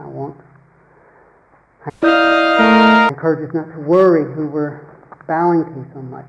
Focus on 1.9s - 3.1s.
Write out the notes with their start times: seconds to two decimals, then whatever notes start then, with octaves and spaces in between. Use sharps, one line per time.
2.03 E4 D5 D#5 F5 G6
2.59 A3 A#4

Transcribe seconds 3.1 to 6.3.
encourage us not to worry who we're bowing to so much.